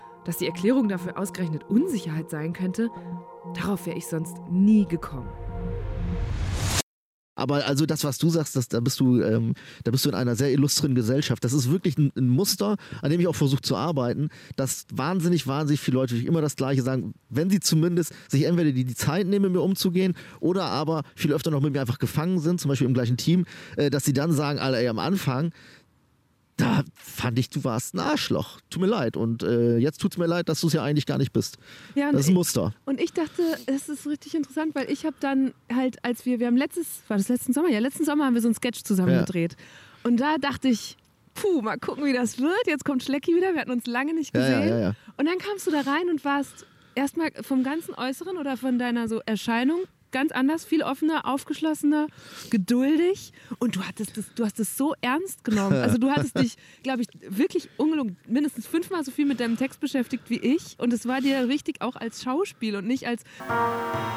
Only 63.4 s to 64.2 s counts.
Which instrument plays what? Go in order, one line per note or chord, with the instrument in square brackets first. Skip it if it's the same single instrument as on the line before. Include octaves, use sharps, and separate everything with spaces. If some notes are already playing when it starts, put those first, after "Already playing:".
Already playing: [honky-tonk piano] F#3 A3 [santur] C4
[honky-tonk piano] A2 [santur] A#3
[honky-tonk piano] A2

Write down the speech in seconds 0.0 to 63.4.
Dass die Erklärung dafür ausgerechnet Unsicherheit sein könnte, darauf wäre ich sonst nie gekommen. Aber also das, was du sagst, das, da bist du, ähm, da bist du in einer sehr illustren Gesellschaft. Das ist wirklich ein, ein Muster, an dem ich auch versuche zu arbeiten, dass wahnsinnig, wahnsinnig viele Leute immer das Gleiche sagen, wenn sie zumindest sich entweder die, die Zeit nehmen, mit mir umzugehen, oder aber viel öfter noch mit mir einfach gefangen sind, zum Beispiel im gleichen Team, äh, dass sie dann sagen, ey, am Anfang, da fand ich, du warst ein Arschloch. Tut mir leid. Und äh, jetzt tut es mir leid, dass du es ja eigentlich gar nicht bist. Ja, das ist ein ich- Muster. Und ich dachte, es ist richtig interessant, weil ich habe dann halt, als wir, wir haben letztes, war das letzten Sommer? Ja, letzten Sommer haben wir so einen Sketch zusammen Ja. gedreht. Und da dachte ich, puh, mal gucken, wie das wird. Jetzt kommt Schlecki wieder, wir hatten uns lange nicht gesehen. ja, ja. Und dann kamst du da rein und warst erstmal vom ganzen Äußeren oder von deiner so Erscheinung ganz anders, viel offener, aufgeschlossener, geduldig. Und du hattest das, du hast es so ernst genommen. Also du hattest dich, glaube ich, wirklich ungelogen mindestens fünfmal so viel mit deinem Text beschäftigt wie ich. Und es war dir richtig auch als Schauspiel und nicht als,